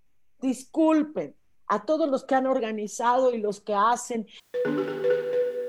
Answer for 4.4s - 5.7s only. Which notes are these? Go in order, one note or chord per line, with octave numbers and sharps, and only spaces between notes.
B4
D#3 B3 D4 G#4
G4
G#4
B4
G#4
B4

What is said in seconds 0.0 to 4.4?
disculpen a todos los que han organizado y los que hacen.